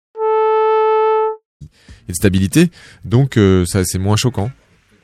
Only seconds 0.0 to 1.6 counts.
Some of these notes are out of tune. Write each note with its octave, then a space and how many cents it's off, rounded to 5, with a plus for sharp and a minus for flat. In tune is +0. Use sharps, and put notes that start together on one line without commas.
A4 -10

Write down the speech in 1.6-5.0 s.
de stabilité. Donc, euh, ça, c'est moins choquant.